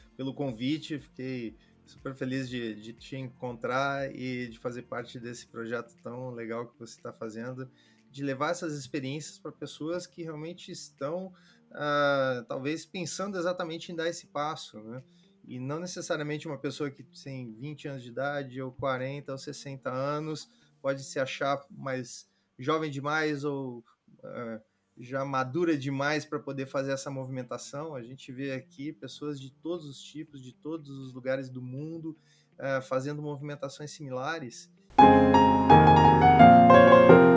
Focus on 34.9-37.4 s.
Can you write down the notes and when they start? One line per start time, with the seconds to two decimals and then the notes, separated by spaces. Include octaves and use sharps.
34.98 F2 C#3 G#3 C4 G#5
35.34 A#5
35.69 F2 C3 D#3 A#3 G#5
35.87 G#5
35.96 A#5
36.05 G#5
36.21 F#5
36.39 A#2 F3 C4 F5
36.70 C5
36.74 C#5
36.87 C#5
36.92 C5
37.09 C3 F3 C4 A#4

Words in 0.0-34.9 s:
pelo convite. Fiquei super feliz de, de, te encontrar e de fazer parte desse projeto tão legal que você está fazendo, de levar essas experiências para pessoas que realmente estão, uh, talvez, pensando exatamente em dar esse passo, né? E não necessariamente uma pessoa que tem 20 anos de idade, ou 40, ou 60 anos, pode se achar mais jovem demais ou uh, já madura demais para poder fazer essa movimentação. A gente vê aqui pessoas de todos os tipos, de todos os lugares do mundo, uh, fazendo movimentações similares.